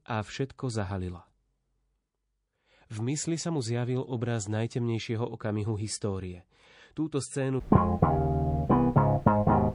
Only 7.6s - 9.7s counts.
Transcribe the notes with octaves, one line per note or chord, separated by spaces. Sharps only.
F2 G#3
D#2 C#3
C2 E3 F3 B3
C#2 G#2 C#3
G#2
D#2 G#2 B2